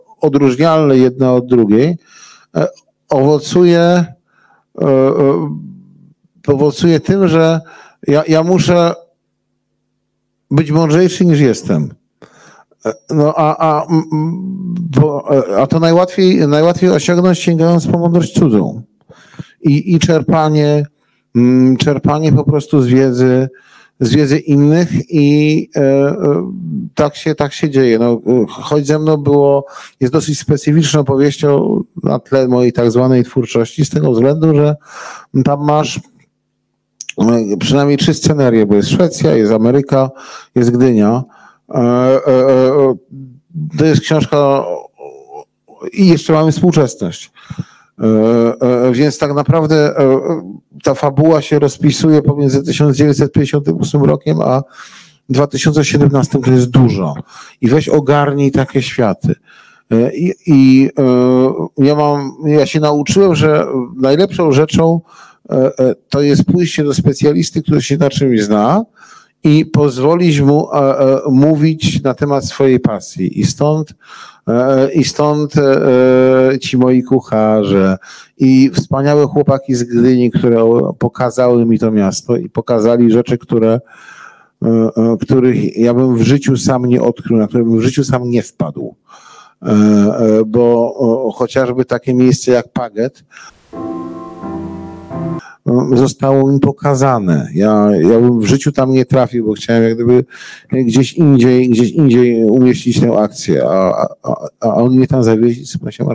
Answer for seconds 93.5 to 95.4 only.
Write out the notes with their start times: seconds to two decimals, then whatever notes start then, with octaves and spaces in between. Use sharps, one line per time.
93.73 A2 F3 C4 E4
94.42 F2 E3 G3
95.10 E2 C3 F3 C4 E4